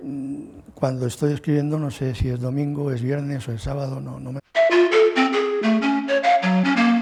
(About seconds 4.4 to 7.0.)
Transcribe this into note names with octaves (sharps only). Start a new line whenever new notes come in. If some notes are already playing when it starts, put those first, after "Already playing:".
E5
F4
A4
C4
G#4
A3
C#4
C#5
F5
F#3
C#4
A#3